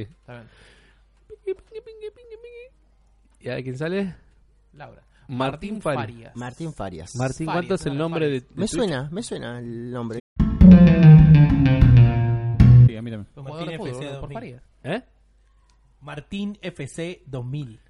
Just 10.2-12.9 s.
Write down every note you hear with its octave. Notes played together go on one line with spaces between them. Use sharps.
A3
F#3
F3
E3
D#3
D#3
D3
C#3
C3
B2
A#2
B2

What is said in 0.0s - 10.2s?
Está bien. ¿Y a quién sale? Laura. Martín Farias. Farias. Martín Farias. Martín, Farias, ¿cuánto es el Farias. nombre de, de me Twitch? suena, me suena el nombre.